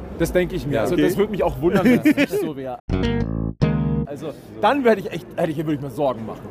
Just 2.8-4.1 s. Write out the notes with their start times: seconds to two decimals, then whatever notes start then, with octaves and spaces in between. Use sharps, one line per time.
2.89 F1 F#2
3.03 G1 D#2 A#3
3.20 A1
3.62 C#2 D#3 G#3 A#3